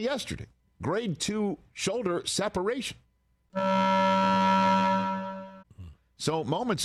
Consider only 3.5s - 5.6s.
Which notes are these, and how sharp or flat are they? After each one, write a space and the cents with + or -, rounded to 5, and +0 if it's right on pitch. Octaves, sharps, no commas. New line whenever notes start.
G3 -40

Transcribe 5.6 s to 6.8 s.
So moments